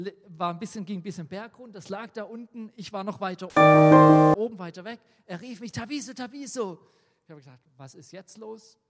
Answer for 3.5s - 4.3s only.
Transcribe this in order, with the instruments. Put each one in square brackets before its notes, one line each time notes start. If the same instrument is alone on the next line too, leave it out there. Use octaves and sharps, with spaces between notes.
[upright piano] D#3 [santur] D5
[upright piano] D#3
[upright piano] D#3 [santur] C5
[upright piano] D#3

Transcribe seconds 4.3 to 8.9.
oben, weiter weg. Er rief mich, Taviso, Taviso. Ich habe gesagt, was ist jetzt los?